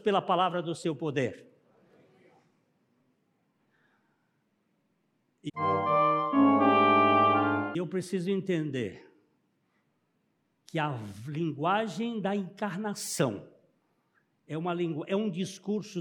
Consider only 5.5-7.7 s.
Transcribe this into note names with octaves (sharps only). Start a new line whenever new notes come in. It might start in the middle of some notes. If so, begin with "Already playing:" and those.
G2 D#3 A#3 C6
D#3 D5
G#2 A3 C#4 C#5
D4 G4
F4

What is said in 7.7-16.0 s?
eu preciso entender que a linguagem da encarnação é, uma lingu... é um discurso